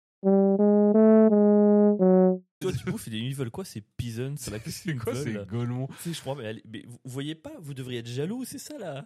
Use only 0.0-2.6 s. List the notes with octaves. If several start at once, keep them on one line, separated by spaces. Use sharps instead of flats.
G3
G#3
A3
G#3
F#3